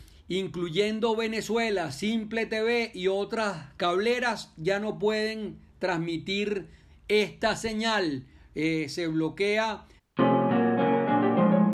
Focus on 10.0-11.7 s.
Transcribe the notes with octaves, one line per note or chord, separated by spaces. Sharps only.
C3 F3 A3 C#4
A#2 F#3 A#3
C#3 F#3 A#3 C#4
A#4
A#2 F#3 A#3 D4 G#4
G4
A2 F3 G#3 C5
C#5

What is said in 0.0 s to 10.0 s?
incluyendo Venezuela, Simple TV y otras cableras, ya no pueden transmitir esta señal. Eh, se bloquea